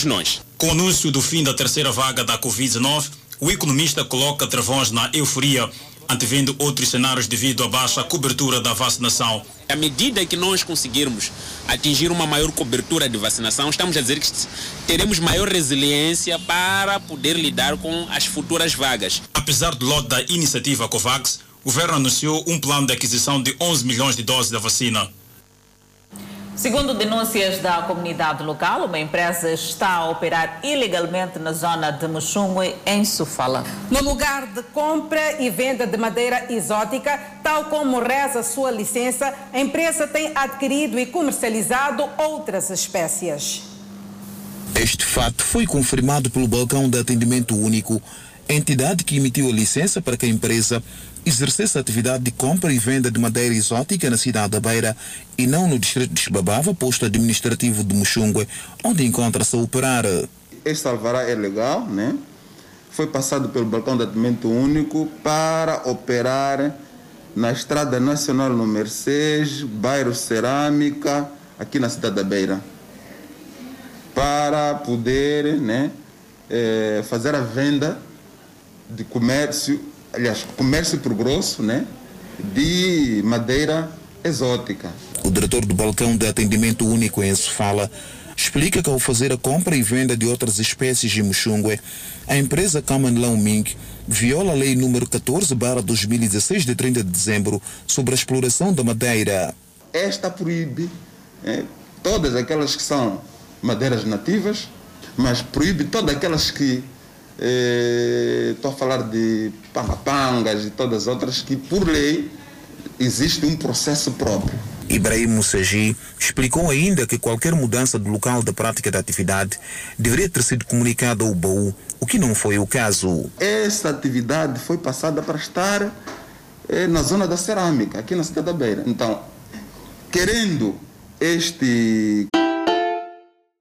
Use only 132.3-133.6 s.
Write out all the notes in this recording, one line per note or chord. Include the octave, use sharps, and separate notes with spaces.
E4 G4
F4 A4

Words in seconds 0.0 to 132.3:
nós. Com o anúncio do fim da terceira vaga da Covid-19, o economista coloca travões na euforia antevendo outros cenários devido à baixa cobertura da vacinação. À medida que nós conseguirmos atingir uma maior cobertura de vacinação, estamos a dizer que teremos maior resiliência para poder lidar com as futuras vagas. Apesar do lote da iniciativa COVAX, o governo anunciou um plano de aquisição de 11 milhões de doses da vacina. Segundo denúncias da comunidade local, uma empresa está a operar ilegalmente na zona de Muxungue, em Sofala. No lugar de compra e venda de madeira exótica, tal como reza sua licença, a empresa tem adquirido e comercializado outras espécies. Este fato foi confirmado pelo Balcão de Atendimento Único, entidade que emitiu a licença para que a empresa exercesse a atividade de compra e venda de madeira exótica na cidade da Beira e não no distrito de Xibabava, posto administrativo de Muxungue, onde encontra-se a operar. Este alvará é legal, né? Foi passado pelo balcão de atendimento único para operar na Estrada Nacional número 6, bairro Cerâmica, aqui na cidade da Beira. Para poder né, eh, fazer a venda de comércio aliás, comércio por grosso, né, de madeira exótica. O diretor do balcão de atendimento único em Sofala explica que ao fazer a compra e venda de outras espécies de muxungue, a empresa Kaman Ming viola a lei número 14 2016 de 30 de dezembro sobre a exploração da madeira. Esta proíbe é, todas aquelas que são madeiras nativas, mas proíbe todas aquelas que estou a falar de pangapangas e todas as outras que, por lei, existe um processo próprio. Ibrahim Moussagi explicou ainda que qualquer mudança do local da prática da atividade deveria ter sido comunicada ao BAU, o que não foi o caso. Essa atividade foi passada para estar eh, na zona da cerâmica, aqui na cidade da Beira. Então, querendo este